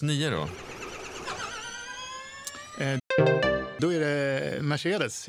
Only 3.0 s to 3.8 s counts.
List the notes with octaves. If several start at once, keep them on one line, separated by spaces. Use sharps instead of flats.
C5
C3 D#3
C5
C2 D5